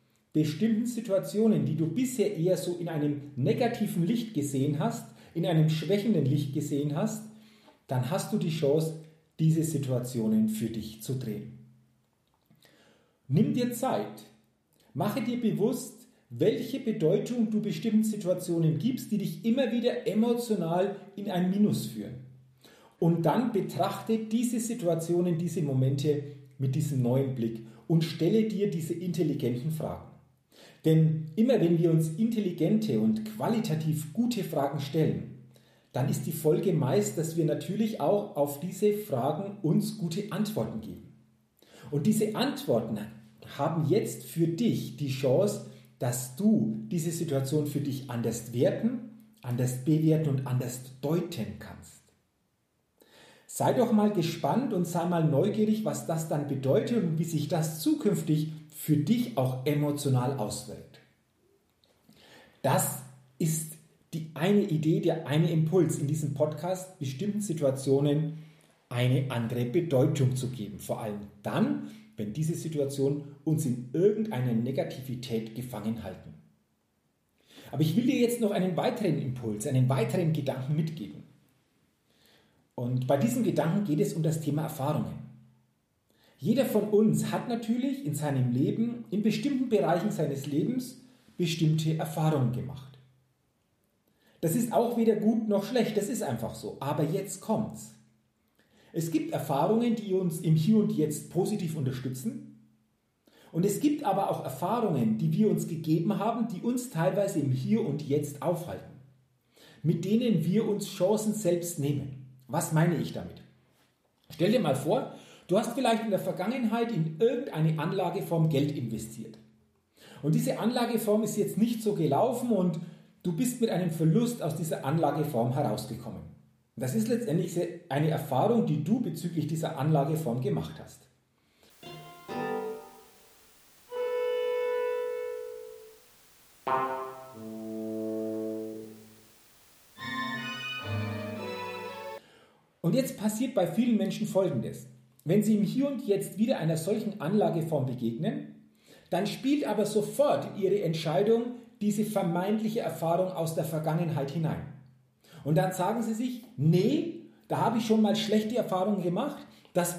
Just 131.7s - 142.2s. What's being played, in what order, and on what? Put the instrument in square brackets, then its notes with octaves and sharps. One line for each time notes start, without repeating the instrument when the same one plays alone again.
[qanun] F5 C6
G3 B3 A4 A#4
[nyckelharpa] A4 B4
[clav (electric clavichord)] C3
[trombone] A2
[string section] C3 A#3 C6 A6 A#6 C#7
D#6 F#6
G#2 D3 A#3 D5 D#5
F#3 A4 B4 E6
A4 C#5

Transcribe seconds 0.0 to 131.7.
bestimmten Situationen, die du bisher eher so in einem negativen Licht gesehen hast, in einem schwächenden Licht gesehen hast, dann hast du die Chance, diese Situationen für dich zu drehen. Nimm dir Zeit, mache dir bewusst, welche Bedeutung du bestimmten Situationen gibst, die dich immer wieder emotional in ein Minus führen. Und dann betrachte diese Situationen, diese Momente mit diesem neuen Blick und stelle dir diese intelligenten Fragen. Denn immer wenn wir uns intelligente und qualitativ gute Fragen stellen, dann ist die Folge meist, dass wir natürlich auch auf diese Fragen uns gute Antworten geben. Und diese Antworten haben jetzt für dich die Chance, dass du diese Situation für dich anders werten, anders bewerten und anders deuten kannst. Sei doch mal gespannt und sei mal neugierig, was das dann bedeutet und wie sich das zukünftig für dich auch emotional auswirkt. Das ist die eine Idee, der eine Impuls in diesem Podcast, bestimmten Situationen eine andere Bedeutung zu geben. Vor allem dann, wenn diese Situationen uns in irgendeiner Negativität gefangen halten. Aber ich will dir jetzt noch einen weiteren Impuls, einen weiteren Gedanken mitgeben. Und bei diesem Gedanken geht es um das Thema Erfahrungen. Jeder von uns hat natürlich in seinem Leben, in bestimmten Bereichen seines Lebens, bestimmte Erfahrungen gemacht. Das ist auch weder gut noch schlecht, das ist einfach so. Aber jetzt kommt's. Es gibt Erfahrungen, die uns im Hier und Jetzt positiv unterstützen. Und es gibt aber auch Erfahrungen, die wir uns gegeben haben, die uns teilweise im Hier und Jetzt aufhalten. Mit denen wir uns Chancen selbst nehmen. Was meine ich damit? Stell dir mal vor, Du hast vielleicht in der Vergangenheit in irgendeine Anlageform Geld investiert. Und diese Anlageform ist jetzt nicht so gelaufen und du bist mit einem Verlust aus dieser Anlageform herausgekommen. Das ist letztendlich eine Erfahrung, die du bezüglich dieser Anlageform gemacht hast.